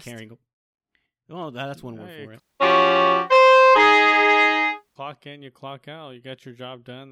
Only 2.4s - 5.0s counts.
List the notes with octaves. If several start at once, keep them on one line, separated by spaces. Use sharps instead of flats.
F3 C#4 F#4 G4
C5
D#4 G#4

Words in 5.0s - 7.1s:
clock in, you clock out. You got your job done.